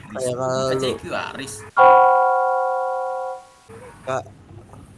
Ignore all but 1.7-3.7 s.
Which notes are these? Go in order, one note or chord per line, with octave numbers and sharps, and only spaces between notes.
C5 F#5 G5 B5 C#6 F6